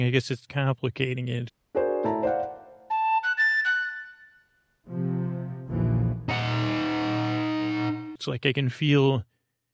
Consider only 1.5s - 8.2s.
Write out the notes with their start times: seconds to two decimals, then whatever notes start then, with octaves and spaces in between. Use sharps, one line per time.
1.75 D4 F#4 G#4 A#4 C5
2.04 A2 E4 A5 A#5
2.23 C5 D5 F5 F#5
2.90 A5
3.24 F#6
3.38 A6
3.65 F#6
4.88 C3 F3
5.66 A#1 D#2 A#2 D3 E3 F3
6.29 D#4 F#5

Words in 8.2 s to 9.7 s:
It's like I can feel.